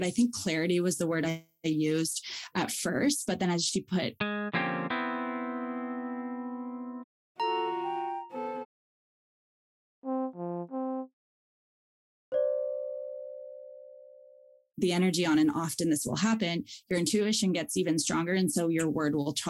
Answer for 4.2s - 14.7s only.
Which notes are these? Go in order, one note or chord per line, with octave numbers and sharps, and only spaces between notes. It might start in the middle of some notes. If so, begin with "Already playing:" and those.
G#3
D3 F3 A#3 C4 C#4 G4
B3 C4 E4
F4 F#4 A4 A#5
G5
B3 A4 C5
C4
F3
C4
C5 D5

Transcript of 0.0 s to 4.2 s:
I think clarity was the word I used at first, but then as you put